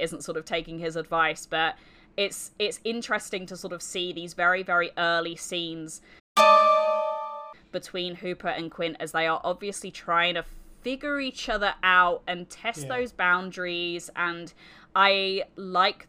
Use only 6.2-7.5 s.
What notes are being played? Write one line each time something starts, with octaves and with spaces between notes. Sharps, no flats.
D5 D#5 A5 D6